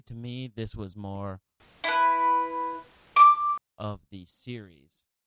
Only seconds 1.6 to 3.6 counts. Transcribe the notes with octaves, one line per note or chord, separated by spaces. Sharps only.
E4 B4
D6